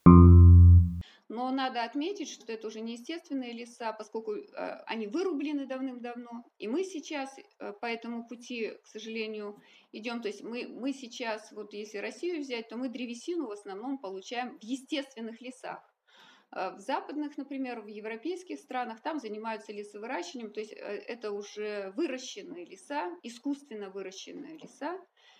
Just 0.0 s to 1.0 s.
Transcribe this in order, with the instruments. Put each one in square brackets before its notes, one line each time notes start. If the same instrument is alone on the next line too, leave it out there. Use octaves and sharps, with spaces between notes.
[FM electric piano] F2